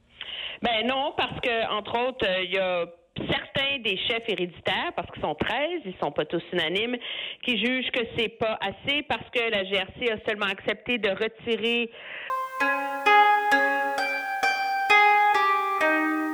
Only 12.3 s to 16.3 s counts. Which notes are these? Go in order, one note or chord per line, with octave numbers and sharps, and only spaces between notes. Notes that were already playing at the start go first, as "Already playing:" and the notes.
Already playing: C5
C#4
G#4
C#4
G5
G5
G#4
G4
D#4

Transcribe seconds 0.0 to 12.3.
Ben non, parce que entre autres, il y a certains des chefs héréditaires, parce qu'ils sont 13, ils sont pas tous unanimes, qui jugent que c'est pas assez parce que la GRC a seulement accepté de retirer